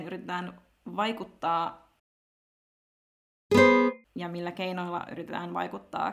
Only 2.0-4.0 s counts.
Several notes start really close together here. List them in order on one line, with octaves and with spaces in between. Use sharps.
G#4 B3 C5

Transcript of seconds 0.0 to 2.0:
yritetään vaikuttaa